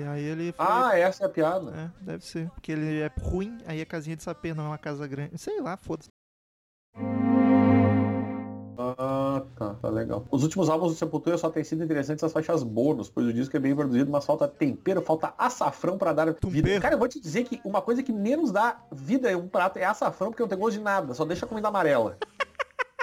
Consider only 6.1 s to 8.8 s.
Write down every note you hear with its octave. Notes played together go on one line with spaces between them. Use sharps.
G#2 A#3 C4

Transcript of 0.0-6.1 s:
Aí ele foi. Ah, essa é a piada. É, deve ser. Porque ele é ruim, aí é casinha de sapê, não é uma casa grande. Sei lá, foda-se.